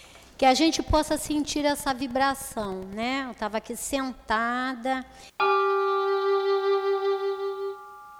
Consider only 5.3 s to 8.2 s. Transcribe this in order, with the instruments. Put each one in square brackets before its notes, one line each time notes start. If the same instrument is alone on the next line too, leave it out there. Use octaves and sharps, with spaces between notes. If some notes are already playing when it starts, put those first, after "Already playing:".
[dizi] G4 [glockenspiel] G#5 D6 F6